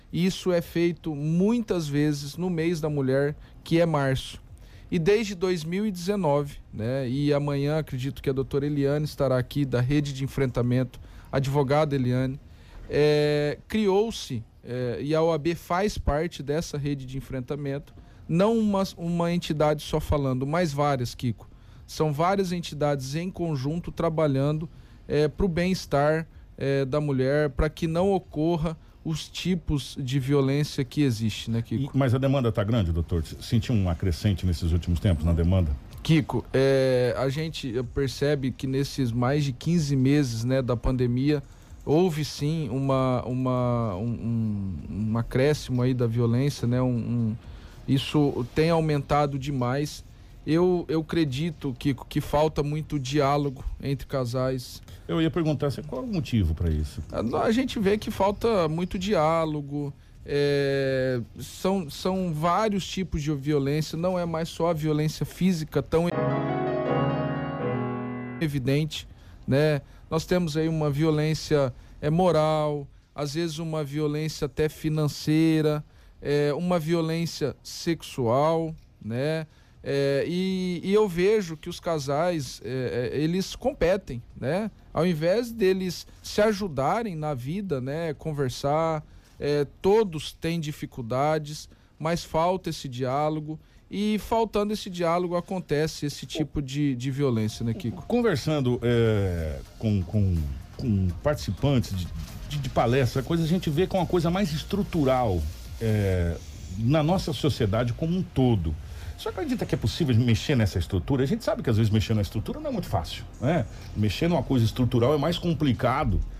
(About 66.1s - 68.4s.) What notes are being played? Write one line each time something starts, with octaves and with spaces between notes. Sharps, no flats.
D#2 C#3 G#3 B3 D#5
E4 E5
F#4 F#5
D#5
D#2 C#3 G#3 B3 C#5
D#5
C#5
B2 G#3 B3